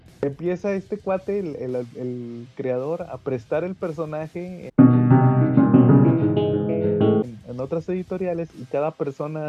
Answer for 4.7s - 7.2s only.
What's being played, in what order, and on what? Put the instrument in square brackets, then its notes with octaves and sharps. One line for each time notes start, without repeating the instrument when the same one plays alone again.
[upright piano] B2 [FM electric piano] D#3
[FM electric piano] G2
[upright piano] C3 [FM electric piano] F#3
[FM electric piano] G2
D#3
[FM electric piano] G2 [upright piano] A#2
[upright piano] B2 [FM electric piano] F#3
[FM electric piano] G2 [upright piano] C#3
[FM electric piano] E3
G#2
G#3
G#2
E3
G#2
[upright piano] A2 [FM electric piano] G#3